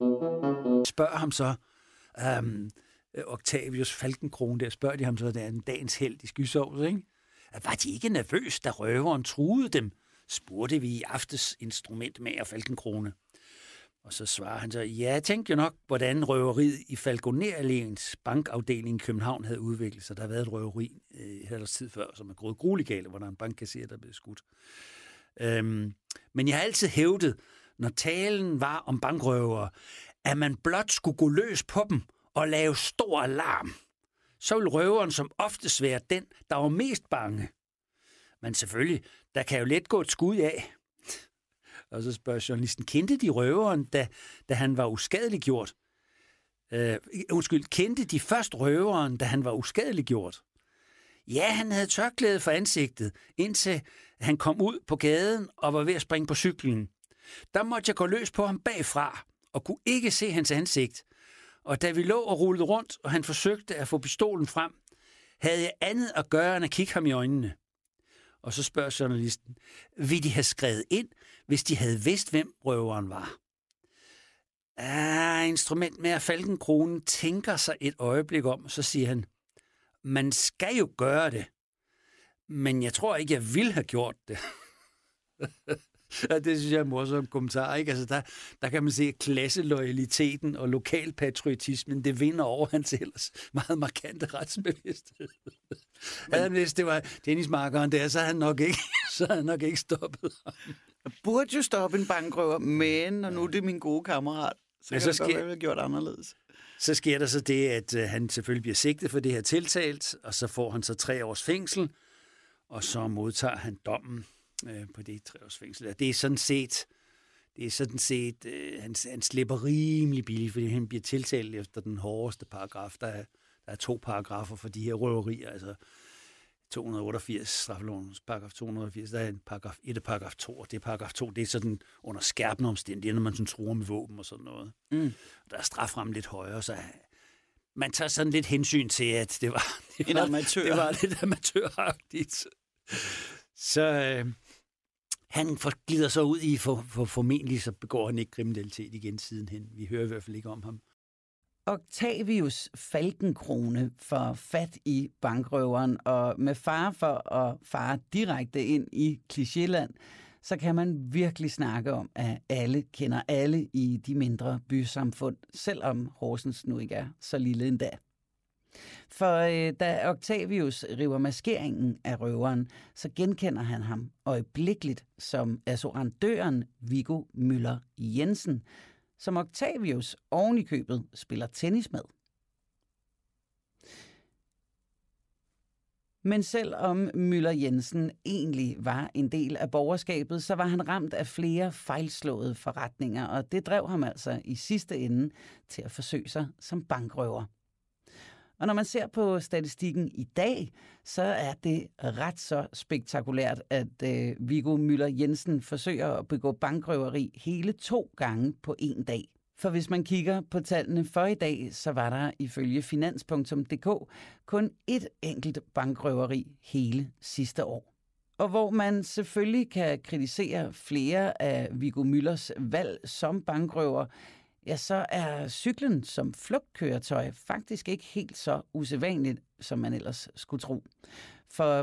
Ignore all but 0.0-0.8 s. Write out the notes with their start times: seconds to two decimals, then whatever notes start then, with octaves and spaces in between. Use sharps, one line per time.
0.01 B2
0.21 E3
0.43 C#3
0.64 B2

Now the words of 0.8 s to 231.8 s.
spørger ham så, øhm, Octavius Falkenkrone der spørger de ham så, der er en dagens held i skysovs, ikke? Var de ikke nervøs, da røveren truede dem? spurgte vi i aftes instrument med Falkenkrone. Og så svarer han så, ja, jeg tænkte jo nok, hvordan røveriet i Falconer bankafdeling i København havde udviklet sig. Der har været et røveri øh, halvårs tid før, som er gået grueligt hvor der er en bankkasser, der blev skudt. Øhm, men jeg har altid hævdet, når talen var om bankrøvere, at man blot skulle gå løs på dem og lave stor alarm. Så vil røveren som oftest være den, der var mest bange. Men selvfølgelig, der kan jo let gå et skud af. Og så spørger journalisten, kendte de røveren, da, da han var uskadeliggjort? Øh, undskyld, kendte de først røveren, da han var uskadeliggjort? Ja, han havde tørklæde for ansigtet, indtil han kom ud på gaden og var ved at springe på cyklen. Der måtte jeg gå løs på ham bagfra og kunne ikke se hans ansigt. Og da vi lå og rullede rundt, og han forsøgte at få pistolen frem, havde jeg andet at gøre end at kigge ham i øjnene. Og så spørger journalisten, vil de have skrevet ind, hvis de havde vidst, hvem røveren var? ah, instrument med, at Falkenkronen tænker sig et øjeblik om, så siger han, man skal jo gøre det, men jeg tror ikke, jeg ville have gjort det. Ja, det synes jeg er en morsom kommentar. Ikke? Altså, der, der kan man se klasselojaliteten og lokalpatriotismen, det vinder over hans ellers meget markante retsbevidsthed. Men, ja, hvis det var tennismarkeren der, så havde han nok ikke, så havde han nok ikke stoppet ham. Jeg burde jo stoppe en bankrøver, men når nu det er min gode kammerat, så, ja, så sker, godt gjort anderledes. Så sker der så det, at uh, han selvfølgelig bliver sigtet for det her tiltalt, og så får han så tre års fængsel, og så modtager han dommen øh, på det tre års fængsel. Det er sådan set, det er sådan set øh, han, han slipper rimelig billigt, fordi han bliver tiltalt efter den hårdeste paragraf. Der er, der er to paragrafer for de her røverier, altså 288, straffelovens paragraf 280, der er en paragraf 1 og paragraf 2, og det er paragraf 2, det er sådan under skærpende omstændigheder, når man sådan truer med våben og sådan noget. Mm. Der er straframmen lidt højere, så man tager sådan lidt hensyn til, at det var, det var, amatør. det var lidt amatøragtigt. Så, øh, han glider så ud i, for, for formentlig så begår han ikke kriminalitet igen sidenhen. Vi hører i hvert fald ikke om ham. Octavius Falkenkrone får fat i bankrøveren, og med far for at fare direkte ind i Klichéland, så kan man virkelig snakke om, at alle kender alle i de mindre bysamfund, selvom Horsens nu ikke er så lille endda. For øh, da Octavius river maskeringen af røveren, så genkender han ham øjeblikkeligt som assurandøren Viggo Møller Jensen, som Octavius oven i købet spiller tennis med. Men selvom Møller Jensen egentlig var en del af borgerskabet, så var han ramt af flere fejlslåede forretninger, og det drev ham altså i sidste ende til at forsøge sig som bankrøver. Og når man ser på statistikken i dag, så er det ret så spektakulært, at øh, Viggo Møller Jensen forsøger at begå bankrøveri hele to gange på en dag. For hvis man kigger på tallene for i dag, så var der ifølge finans.dk kun et enkelt bankrøveri hele sidste år. Og hvor man selvfølgelig kan kritisere flere af Viggo Müllers valg som bankrøver, ja, så er cyklen som flugtkøretøj faktisk ikke helt så usædvanligt, som man ellers skulle tro. For